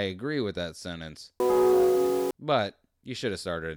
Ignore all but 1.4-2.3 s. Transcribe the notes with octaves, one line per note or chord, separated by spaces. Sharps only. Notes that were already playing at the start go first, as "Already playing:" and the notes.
Already playing: B2 B4
F#3 G#4
C#3
C#3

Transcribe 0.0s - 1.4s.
agree with that sentence,